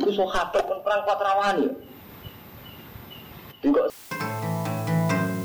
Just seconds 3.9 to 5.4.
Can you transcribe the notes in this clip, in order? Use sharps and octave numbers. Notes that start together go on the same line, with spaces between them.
C5
A2 A4
E3
A2
E3
F#2 C5